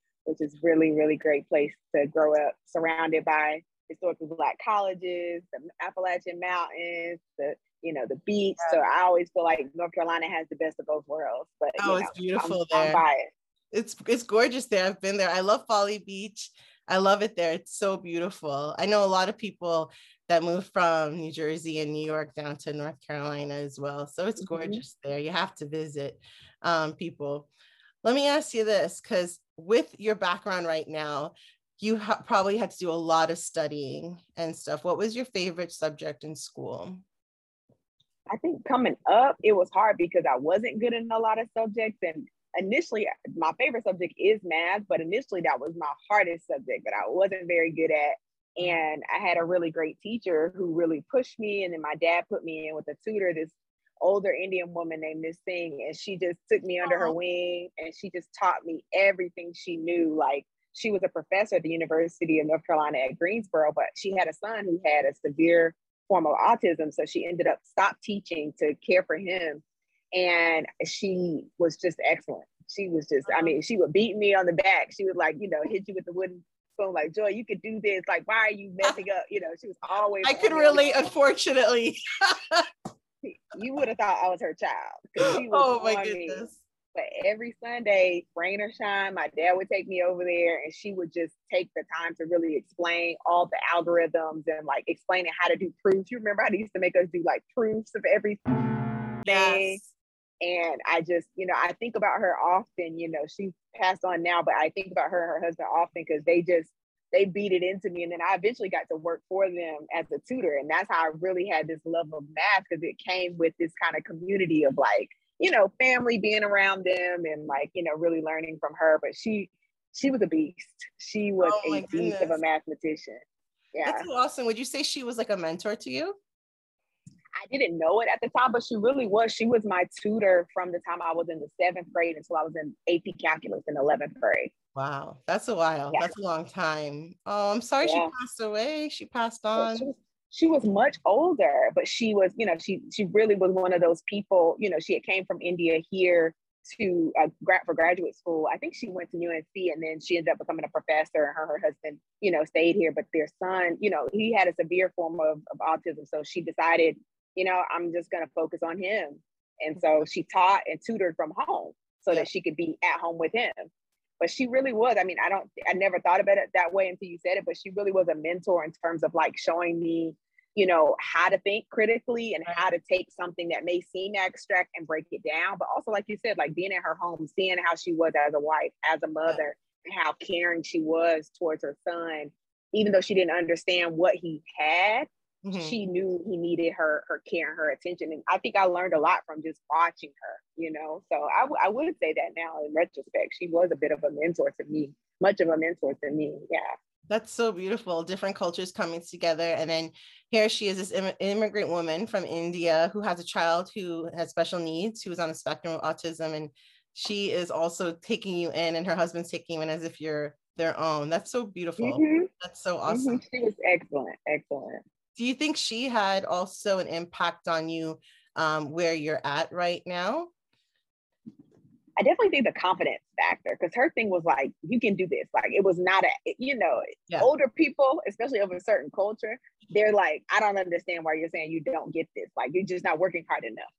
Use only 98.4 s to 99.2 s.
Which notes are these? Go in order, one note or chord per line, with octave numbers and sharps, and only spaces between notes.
C#2 B2 A3